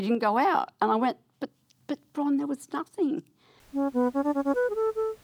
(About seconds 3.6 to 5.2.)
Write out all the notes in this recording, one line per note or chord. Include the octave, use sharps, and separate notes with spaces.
C#4
B3
C#4
D4
C#4
C#4
B4
G#4
A4
A4